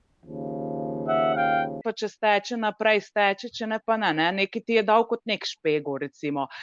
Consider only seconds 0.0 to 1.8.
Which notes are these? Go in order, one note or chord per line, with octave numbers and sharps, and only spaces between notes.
D#2 C#3 F3
E5 F#5
F5 G5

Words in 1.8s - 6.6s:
pa če steče naprej, steče, če ne pa ne, ne? nekaj ti je dal kot nek špego, recimo.